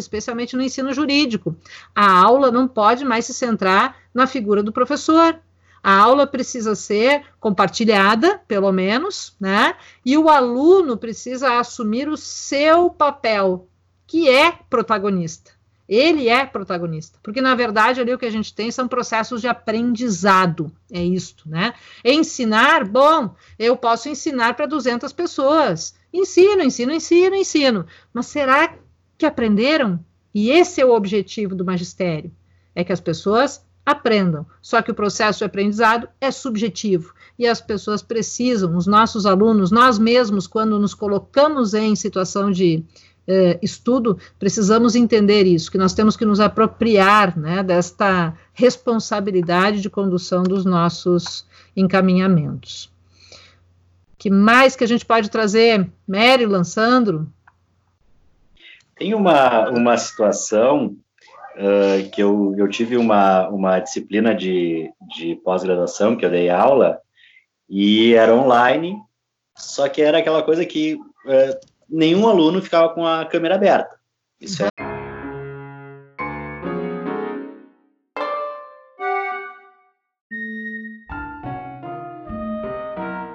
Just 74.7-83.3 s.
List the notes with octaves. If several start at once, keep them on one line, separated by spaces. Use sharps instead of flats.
G#1 C#2 C#3 E5 C7 D#7
C#3
D2 B4 C6 C#7
F3 F#3 B3 C#4 G#4 C#5
G#3 B3 C#4 D#4 F#4 A4
C5 D5
G4 F#5
A3 A#6
D4 E4 A5 F6
C3 C#4 F#4
D#3 F4
A3 C#4 D#5
C3 C4
B1 E4 A#4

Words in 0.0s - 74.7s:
especialmente no ensino jurídico. A aula não pode mais se centrar na figura do professor. A aula precisa ser compartilhada, pelo menos, né? E o aluno precisa assumir o seu papel, que é protagonista. Ele é protagonista, porque na verdade ali o que a gente tem são processos de aprendizado, é isto, né? Ensinar, bom, eu posso ensinar para 200 pessoas. Ensino, ensino, ensino, ensino. Mas será que aprenderam? E esse é o objetivo do magistério, é que as pessoas aprendam. Só que o processo de aprendizado é subjetivo e as pessoas precisam, os nossos alunos, nós mesmos, quando nos colocamos em situação de eh, estudo, precisamos entender isso, que nós temos que nos apropriar né, desta responsabilidade de condução dos nossos encaminhamentos. que mais que a gente pode trazer? Mary, Sandro? Tem uma, uma situação uh, que eu, eu tive uma, uma disciplina de, de pós-graduação, que eu dei aula, e era online, só que era aquela coisa que uh, nenhum aluno ficava com a câmera aberta. Isso uhum.